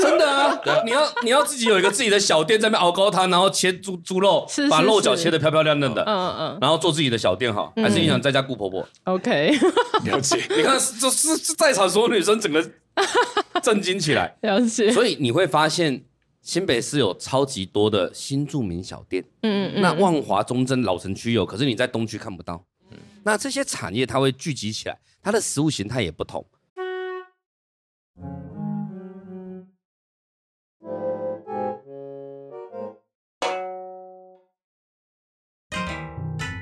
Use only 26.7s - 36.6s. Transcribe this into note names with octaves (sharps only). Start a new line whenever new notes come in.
F#4
F2 C#3
D#3 G#3
F#3 G3
F#3
G#2 F3 G3 A3 E4
G#2 B2 G#3 G4 A4 G#5
C#3
F#4 A#4 D5
A2 G#3 A#3 A#4 C5 F5
F#3
D#1 F#3 A#4 C5 D#5
D#2 E3 G3
F#2 B2 D#3
G1 F2 A4 B4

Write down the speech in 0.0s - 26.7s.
真的啊！你要你要自己有一个自己的小店，在那边熬高汤，然后切猪猪肉，把肉脚切的漂漂亮亮的，嗯嗯，然后做自己的小店哈，还是你想在家顾婆婆？OK，了解。你看，这是在场所有女生整个震惊起来，了解。所以你会发现。新北市有超级多的新著名小店，嗯嗯，那万华、中正、老城区有，可是你在东区看不到。嗯，那这些产业它会聚集起来，它的食物形态也不同。